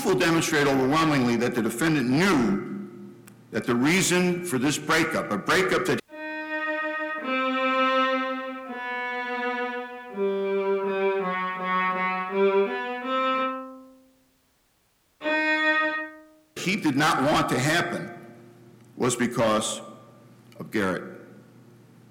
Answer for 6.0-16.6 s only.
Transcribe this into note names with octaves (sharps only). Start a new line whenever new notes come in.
D#4
C4
B3
G3
G3
F#3
F#3
F#3
G3
B3
C4
D#4